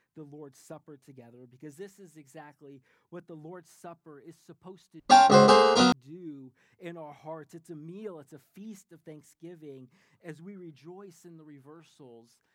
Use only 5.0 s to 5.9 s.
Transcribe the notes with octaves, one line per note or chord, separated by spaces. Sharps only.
C#4 F4 C#5 G5 A5
C#2 F#4 C5
A3 A#3 G#4 C5 F#5
F#3 B3 F4 A#4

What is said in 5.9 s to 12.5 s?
do in our hearts. It's a meal, it's a feast of thanksgiving as we rejoice in the reversals